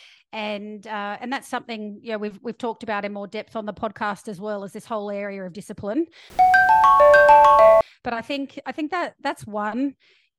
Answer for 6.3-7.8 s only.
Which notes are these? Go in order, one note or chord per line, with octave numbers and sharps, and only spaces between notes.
F#5
G6
A5
C#6
D5
G6
A5
C#6
E5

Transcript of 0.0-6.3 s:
and uh, and that's something you know we've we've talked about in more depth on the podcast as well as this whole area of discipline.